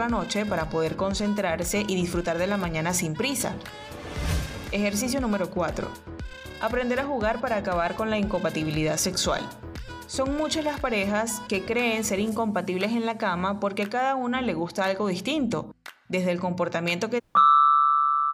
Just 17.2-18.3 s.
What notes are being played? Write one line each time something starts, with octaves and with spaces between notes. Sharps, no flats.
D6 E6